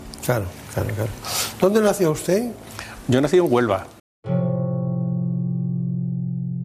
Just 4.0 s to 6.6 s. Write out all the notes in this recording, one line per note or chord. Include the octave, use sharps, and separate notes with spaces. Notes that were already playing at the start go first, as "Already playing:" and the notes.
A2 C3 F3